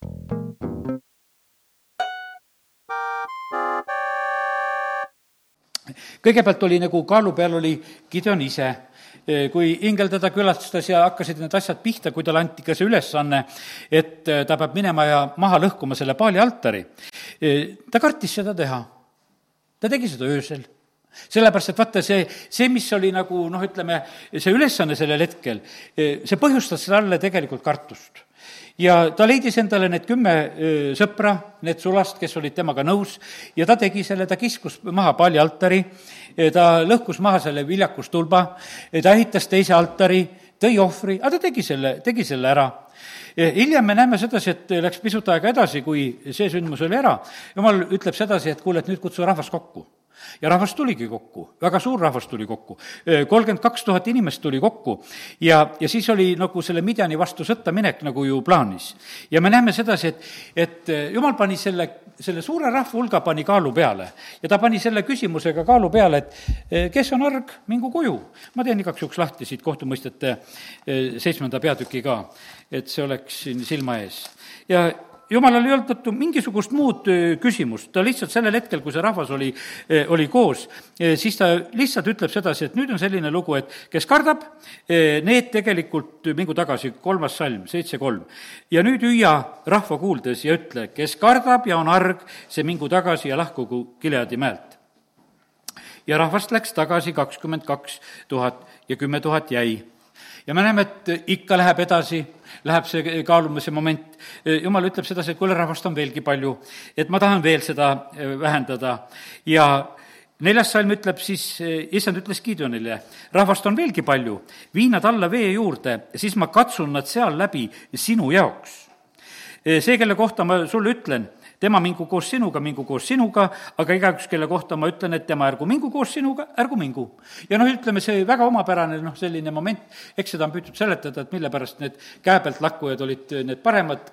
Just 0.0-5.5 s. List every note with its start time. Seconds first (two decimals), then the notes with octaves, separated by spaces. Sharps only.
0.02 E1
0.31 A#2 E3 G#3 A#3
0.61 D#1 E2 G2 A#2
0.85 C3 C4
2.00 F#5
2.90 A#4 G5 D6
3.28 C6
3.52 C4 F4 G#4 D5
3.88 C#5 D5 G5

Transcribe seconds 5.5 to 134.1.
kõigepealt oli nagu kaalu peal oli Gideon ise kui ingel teda külastas ja hakkasid need asjad pihta, kui talle anti ka see ülesanne, et eh, ta peab minema ja maha lõhkuma selle paali altari, ta kartis seda teha. ta tegi seda öösel sellepärast, et vaata, see, see, mis oli nagu noh, ütleme, see ülesanne sellel hetkel, see põhjustas talle tegelikult kartust ja ta leidis endale need kümme sõpra, need sulast, kes olid temaga nõus, ja ta tegi selle, ta kiskus maha paalialtari, ta lõhkus maha selle viljakustulba, ta ehitas teise altari, tõi ohvri, aga ta tegi selle, tegi selle ära hiljem me näeme sedasi, et läks pisut aega edasi, kui see sündmus oli ära. jumal ütleb sedasi, et kuule, et nüüd kutsu rahvas kokku ja rahvas tuligi kokku, väga suur rahvas tuli kokku, kolmkümmend kaks tuhat inimest tuli kokku ja, ja siis oli nagu selle Midjani vastu sõtta minek nagu ju plaanis. ja me näeme sedasi, et, et jumal pani selle, selle suure rahva hulga pani kaalu peale ja ta pani selle küsimusega kaalu peale, et kes on arg, mingu koju. ma teen igaks juhuks lahti siit kohtumõistete seitsmenda peatüki ka, et see oleks siin silma ees. ja jumalal ei olnud mingisugust muud küsimust, ta lihtsalt sellel hetkel, kui see rahvas oli, oli koos, siis ta lihtsalt ütleb sedasi, et nüüd on selline lugu, et kes kardab, need tegelikult mingu tagasi, kolmas salm, seitse kolm. ja nüüd hüüa rahva kuuldes ja ütle, kes kardab ja on arg, see mingu tagasi ja lahkugu Gileadi mäelt. ja rahvast läks tagasi kakskümmend kaks tuhat ja kümme tuhat jäi ja me näeme, et ikka läheb edasi, läheb see kaalumise moment, jumal ütleb sedasi, et kuule, rahvast on veelgi palju, et ma tahan veel seda eh, vähendada. Ja neljas salm ütleb siis, eh, issand ütles Gideonile, rahvast on veelgi palju, vii nad alla vee juurde, siis ma katsun nad seal läbi sinu jaoks. See, kelle kohta ma sulle ütlen, tema mingu koos sinuga, mingu koos sinuga, aga igaüks, kelle kohta ma ütlen, et tema ärgu mingu koos sinuga, ärgu mingu. ja noh, ütleme see väga omapärane noh, selline moment, eks seda on püütud seletada, et mille pärast need käe pealt lakkujad olid need paremad